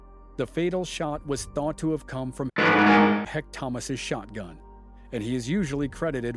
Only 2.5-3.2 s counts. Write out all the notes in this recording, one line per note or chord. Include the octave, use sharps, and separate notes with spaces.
G#2 A4 B4
B4
G#4 A#4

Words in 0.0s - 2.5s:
The fatal shot was thought to have come from